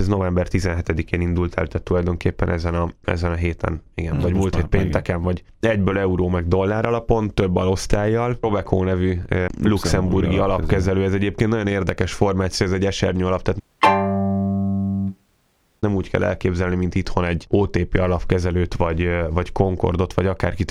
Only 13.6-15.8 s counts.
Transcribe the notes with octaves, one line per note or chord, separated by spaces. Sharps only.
G2 G5 A5 C6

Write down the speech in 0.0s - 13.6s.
Ez november 17-én indult el, tehát tulajdonképpen ezen a, ezen a héten, igen, vagy múlt hét pénteken, vagy egyből euró meg dollár alapon, több alosztályjal. Robeco nevű eh, luxemburgi alapkezelő, ez egyébként nagyon érdekes formáció, ez egy esernyő alap, tehát